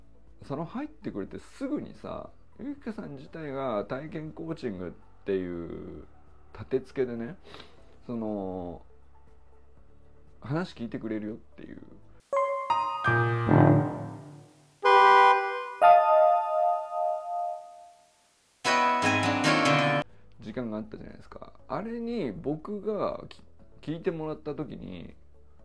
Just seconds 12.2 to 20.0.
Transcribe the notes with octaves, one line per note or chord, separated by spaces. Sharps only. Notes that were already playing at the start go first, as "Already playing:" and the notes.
C#5 C6
A#5 D#6
A#2 D6 G6
F1 A2 D3
G4 B4 C6
D#5 F5 A5 D#6
B3 E4 B4 C#5 D#5 G5
G#2 G#3 C4 G#5
F#3 D4
D#3 A#3 D4 F4 A4 C#5
B2 D3 C#4 D4
D5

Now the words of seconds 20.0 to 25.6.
時間があったじゃないですか。あれに僕が聞いてもらった時に